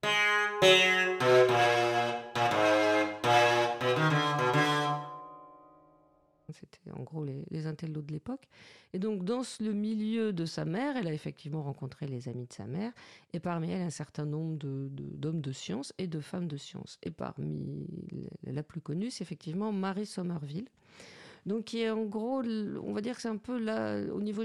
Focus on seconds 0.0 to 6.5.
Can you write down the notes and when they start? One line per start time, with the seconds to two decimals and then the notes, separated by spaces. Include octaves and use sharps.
0.03 G#3
0.62 F#3
1.20 B2
1.49 A#2
2.35 A#2
2.51 G#2
3.24 A#2
3.81 B2
3.96 D#3
4.10 D3
4.39 B2
4.53 D3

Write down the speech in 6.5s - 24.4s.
c'était en gros les, les intellos de l'époque. Et donc dans le milieu de sa mère, elle a effectivement rencontré les amis de sa mère, et parmi elles un certain nombre d'hommes de, science et de femmes de science. Et parmi la plus connue, c'est effectivement Marie Somerville. Donc, qui est en gros, on va dire que c'est un peu là, au niveau